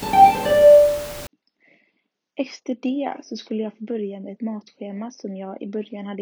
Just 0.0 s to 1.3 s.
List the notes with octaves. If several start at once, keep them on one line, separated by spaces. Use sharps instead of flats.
A5
G5
A5
C5
D5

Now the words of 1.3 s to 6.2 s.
Efter det så skulle jag få börja med ett matschema som jag i början hade